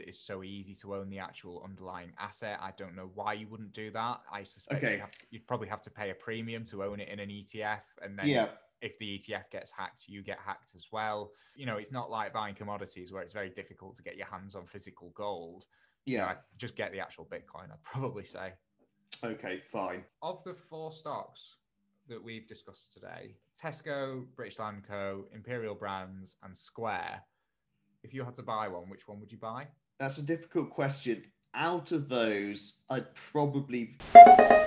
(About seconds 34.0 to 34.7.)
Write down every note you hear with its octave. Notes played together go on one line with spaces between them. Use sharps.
F5
F#5
D#5
D#5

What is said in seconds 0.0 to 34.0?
it is so easy to own the actual underlying asset, I don't know why you wouldn't do that. I suspect okay. you'd, to, you'd, probably have to pay a premium to own it in an ETF, and then yeah. if the ETF gets hacked, you get hacked as well. You know, it's not like buying commodities where it's very difficult to get your hands on physical gold. Yeah. You know, just get the actual Bitcoin, I'd probably say. Okay, fine. Of the four stocks that we've discussed today, Tesco, British Land Co., Imperial Brands, and Square, if you had to buy one, which one would you buy? That's a difficult question. Out of those, I'd probably